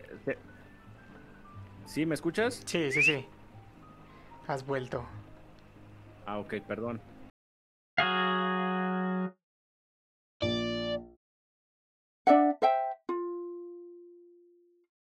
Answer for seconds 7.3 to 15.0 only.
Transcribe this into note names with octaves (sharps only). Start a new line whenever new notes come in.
F#3 F#4 G#4 F5
A#1 D5
D4 D5 E5 F#5
C5 E5 G5
F4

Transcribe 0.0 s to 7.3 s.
te- ¿Sí, me escuchas? Sí, sí, sí. Has vuelto. Ah, ok, perdón.